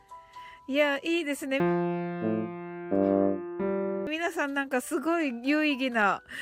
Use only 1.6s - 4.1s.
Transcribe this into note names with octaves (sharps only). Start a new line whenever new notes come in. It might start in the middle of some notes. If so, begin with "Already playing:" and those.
Already playing: F3
A2
G2
G3